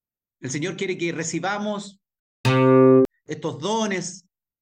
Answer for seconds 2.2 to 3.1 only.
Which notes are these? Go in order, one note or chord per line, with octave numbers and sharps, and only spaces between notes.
C3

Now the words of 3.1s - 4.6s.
estos dones